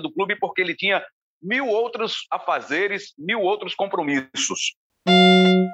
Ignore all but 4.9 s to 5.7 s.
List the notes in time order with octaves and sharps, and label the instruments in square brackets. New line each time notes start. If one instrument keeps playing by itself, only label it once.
[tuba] F#3 [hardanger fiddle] F5